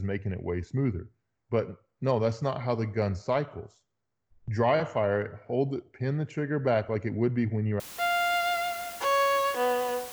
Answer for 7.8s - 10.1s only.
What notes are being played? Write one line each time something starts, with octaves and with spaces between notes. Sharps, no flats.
F5
C#5
B3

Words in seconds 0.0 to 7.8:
making it way smoother. But no, that's not how the gun cycles. Dry fire, it, hold it, pin the trigger back like it would be when you're